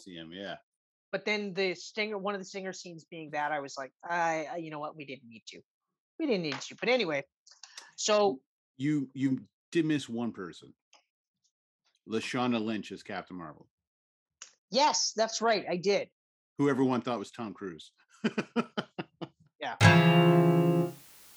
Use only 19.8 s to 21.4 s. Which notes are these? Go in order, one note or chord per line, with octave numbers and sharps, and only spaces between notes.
C#3 E3 F3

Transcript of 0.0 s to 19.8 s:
see him. Yeah. But then the stinger, one of the stinger scenes being that, I was like, I, I, you know what, we didn't need to, we didn't need to. But anyway, so You you did miss one person. Lashana Lynch as Captain Marvel, yes, that's right, I did. who everyone thought was Tom Cruise. Yeah,